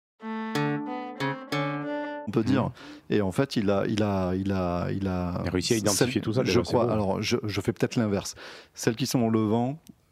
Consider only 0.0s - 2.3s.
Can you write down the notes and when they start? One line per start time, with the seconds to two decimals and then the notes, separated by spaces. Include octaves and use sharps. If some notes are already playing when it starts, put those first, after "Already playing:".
0.23 A3
0.55 D3
0.87 B3
1.19 C#3 C4
1.52 D3 C#4
1.84 D4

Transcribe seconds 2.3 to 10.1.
on peut dire. Mhm. Et en fait, il a il a il a il a, réussi à identifier tout ça, Je crois. beau. Alors, je, je fais peut-être l'inverse. Celles qui sont au levant